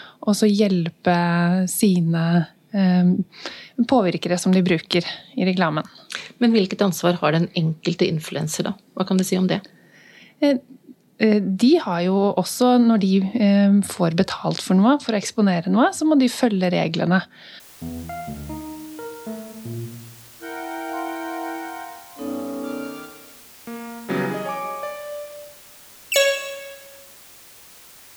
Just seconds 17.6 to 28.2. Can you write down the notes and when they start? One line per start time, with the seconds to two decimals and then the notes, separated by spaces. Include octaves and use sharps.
17.82 E2
18.09 F5
18.27 D2
18.49 D#4
18.99 A#4
19.27 A3
19.65 A#2
20.42 E4 A#4 F#5 G5
20.89 F5 C6
22.19 G2 B3 C#4 D#4 A4
22.63 D#3 D6 F6
23.67 A#3
24.09 C#3 E3 F#3 G3 B3 C#4
24.31 G#4 D#5
24.45 C#5 G#5 D6
24.83 D5
26.12 C#5 C#7 E7